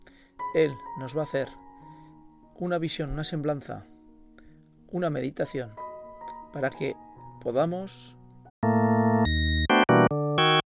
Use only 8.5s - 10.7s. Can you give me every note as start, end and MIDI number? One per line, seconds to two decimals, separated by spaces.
8.63 9.25 45
8.63 9.25 57
8.63 9.25 58
9.25 9.65 39
9.25 9.65 94
9.70 9.83 57
9.70 9.83 59
9.70 9.83 62
9.70 9.83 66
9.70 9.83 72
9.70 9.83 79
9.89 10.07 47
9.89 10.07 52
9.89 10.07 55
9.89 10.07 58
9.89 10.07 62
9.89 10.07 66
10.11 10.38 50
10.38 10.60 51
10.38 10.60 66
10.38 10.60 79
10.38 10.60 85
10.38 10.60 88
10.38 10.60 92